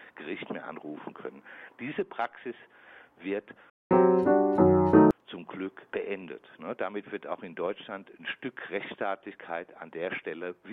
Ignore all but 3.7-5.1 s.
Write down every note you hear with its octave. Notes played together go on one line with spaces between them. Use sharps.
F#3 C4 G4
G3 D4 F#4
F#2 D#3 F#3
D#3 F#3 A3 D#4